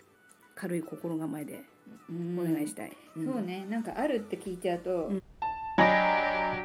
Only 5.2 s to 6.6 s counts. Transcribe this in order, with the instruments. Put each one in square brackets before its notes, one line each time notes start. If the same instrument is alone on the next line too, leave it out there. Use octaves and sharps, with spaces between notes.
[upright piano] A5
[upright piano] F#3 A#6 [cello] D4 G4 [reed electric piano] D#5 G#5 B5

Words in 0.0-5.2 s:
軽い心構えでうん。お願いしたい。そうね。なんかあるって聞いちゃうと、うん。